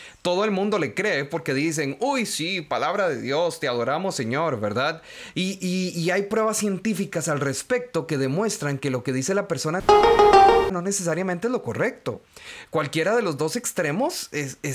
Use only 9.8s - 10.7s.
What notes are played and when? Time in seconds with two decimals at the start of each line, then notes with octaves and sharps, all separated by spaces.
9.89 G#4
10.03 A#4
10.19 G#4
10.33 G4
10.48 A#4